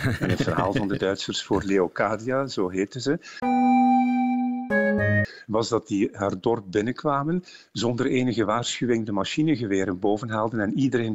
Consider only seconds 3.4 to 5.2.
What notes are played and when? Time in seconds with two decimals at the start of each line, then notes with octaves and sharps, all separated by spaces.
3.42 B3 G5
4.70 G#3 C#5
4.98 G#2 D#5